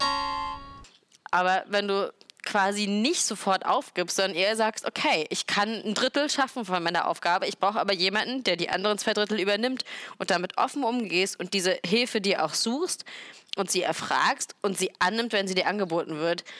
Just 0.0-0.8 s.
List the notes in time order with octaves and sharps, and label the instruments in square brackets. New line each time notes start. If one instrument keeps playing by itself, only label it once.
[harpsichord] C#4 A#5 [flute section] A5 C6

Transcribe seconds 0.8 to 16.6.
Aber wenn du quasi nicht sofort aufgibst, sondern eher sagst, okay, ich kann ein Drittel schaffen von meiner Aufgabe, ich brauche aber jemanden, der die anderen zwei Drittel übernimmt und damit offen umgehst und diese Hilfe dir auch suchst und sie erfragst und sie annimmt, wenn sie dir angeboten wird.